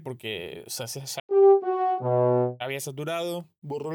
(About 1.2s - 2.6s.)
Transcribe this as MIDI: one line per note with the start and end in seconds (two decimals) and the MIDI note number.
1.30 1.53 67
1.62 1.95 66
2.01 2.46 47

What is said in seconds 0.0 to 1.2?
porque se,